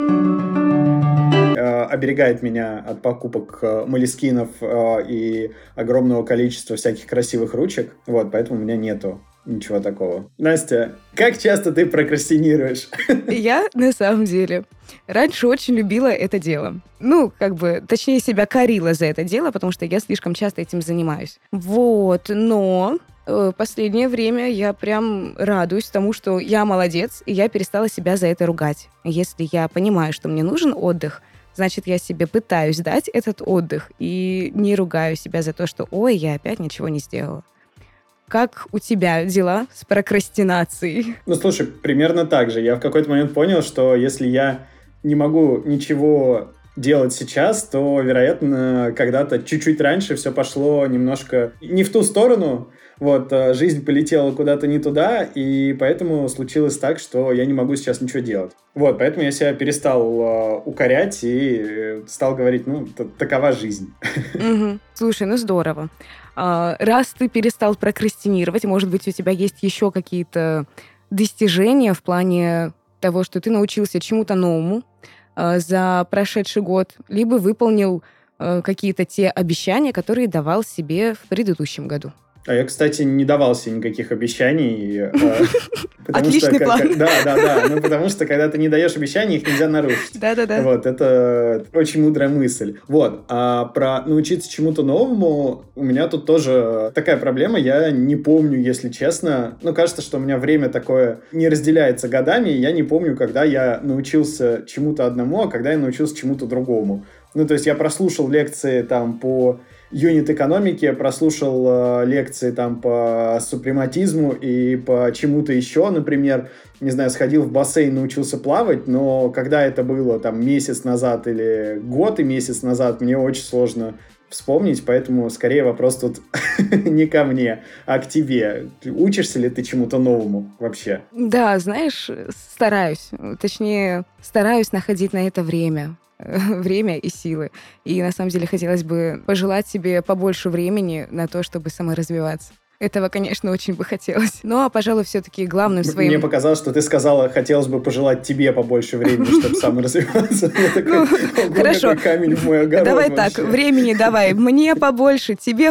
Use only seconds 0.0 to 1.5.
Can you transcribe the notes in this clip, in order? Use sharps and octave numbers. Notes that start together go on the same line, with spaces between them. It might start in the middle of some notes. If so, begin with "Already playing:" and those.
Already playing: D4
F#3
F#3
F#3
D4
D3
D3
D3
D3
D4 E4 G4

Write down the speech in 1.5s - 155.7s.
э, оберегает меня от покупок э, молескинов э, и огромного количества всяких красивых ручек. Вот, поэтому у меня нету ничего такого. Настя, как часто ты прокрастинируешь? Я, на самом деле, раньше очень любила это дело. Ну, как бы, точнее, себя корила за это дело, потому что я слишком часто этим занимаюсь. Вот, но э, последнее время я прям радуюсь тому, что я молодец, и я перестала себя за это ругать. Если я понимаю, что мне нужен отдых, значит, я себе пытаюсь дать этот отдых и не ругаю себя за то, что, ой, я опять ничего не сделала. Как у тебя дела с прокрастинацией? Ну, слушай, примерно так же. Я в какой-то момент понял, что если я не могу ничего делать сейчас, то, вероятно, когда-то чуть-чуть раньше все пошло немножко не в ту сторону, вот, э, жизнь полетела куда-то не туда, и поэтому случилось так, что я не могу сейчас ничего делать. Вот, поэтому я себя перестал э, укорять и э, стал говорить, ну, такова жизнь. Угу. Слушай, ну здорово. А, раз ты перестал прокрастинировать, может быть, у тебя есть еще какие-то достижения в плане того, что ты научился чему-то новому за прошедший год, либо выполнил какие-то те обещания, которые давал себе в предыдущем году. А я, кстати, не давал себе никаких обещаний. Э, Отличный план. Да, да, да. Ну, потому что, когда ты не даешь обещаний, их нельзя нарушить. Да, да, да. Вот, это очень мудрая мысль. Вот. А про научиться чему-то новому у меня тут тоже такая проблема. Я не помню, если честно. Ну, кажется, что у меня время такое не разделяется годами. Я не помню, когда я научился чему-то одному, а когда я научился чему-то другому. Ну, то есть я прослушал лекции там по юнит экономики, прослушал э, лекции там по супрематизму и по чему-то еще, например, не знаю, сходил в бассейн, научился плавать, но когда это было там месяц назад или год и месяц назад, мне очень сложно вспомнить, поэтому скорее вопрос тут не ко мне, а к тебе. Учишься ли ты чему-то новому вообще? Да, знаешь, стараюсь. Точнее, стараюсь находить на это время время и силы. И на самом деле хотелось бы пожелать себе побольше времени на то, чтобы саморазвиваться. Этого, конечно, очень бы хотелось. Но, пожалуй, все-таки главным своим... Мне показалось, что ты сказала, хотелось бы пожелать тебе побольше времени, чтобы саморазвиваться. Ну, хорошо. камень в мой огород Давай так, времени давай. Мне побольше, тебе